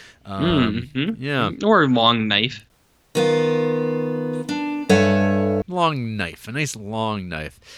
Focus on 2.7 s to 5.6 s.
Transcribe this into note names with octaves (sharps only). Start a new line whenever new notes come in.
D#3 B3 F4
D4
G2 A4 C#5 E5 F#5 G#5